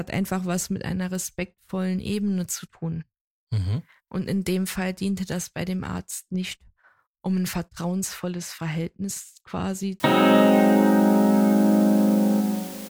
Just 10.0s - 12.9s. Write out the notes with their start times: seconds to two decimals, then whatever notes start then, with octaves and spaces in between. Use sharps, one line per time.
10.04 F#3 G#3 C4 D#4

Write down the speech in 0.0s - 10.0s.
hat einfach was mit einer respektvollen Ebene zu tun. Mhm. Und in dem Fall diente das bei dem Arzt nicht, um ein vertrauensvolles Verhältnis quasi